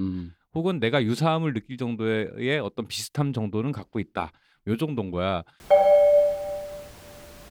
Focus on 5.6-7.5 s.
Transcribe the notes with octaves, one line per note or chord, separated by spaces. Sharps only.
D5 G5